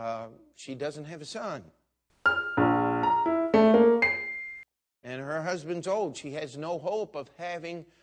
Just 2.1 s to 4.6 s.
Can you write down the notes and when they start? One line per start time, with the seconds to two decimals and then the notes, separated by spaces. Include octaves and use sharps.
2.26 F6
2.57 A#1
3.03 A#5
3.26 E4
3.54 A3
3.74 A#3
4.02 C7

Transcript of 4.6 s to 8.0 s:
And her husband's old. She has no hope of having